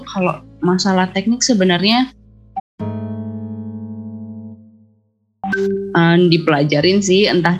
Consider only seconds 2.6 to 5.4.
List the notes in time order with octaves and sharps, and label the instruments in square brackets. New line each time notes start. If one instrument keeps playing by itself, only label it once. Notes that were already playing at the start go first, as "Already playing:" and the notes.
[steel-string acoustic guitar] G#2 A3